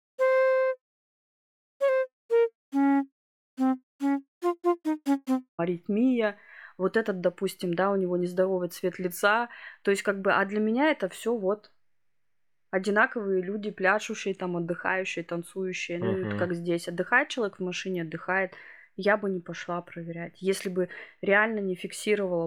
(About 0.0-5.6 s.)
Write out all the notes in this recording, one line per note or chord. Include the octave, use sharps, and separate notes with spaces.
C5
C#5
C5
A#4
C#4
C4
C#4
F4
F4
D#4
C#4
C4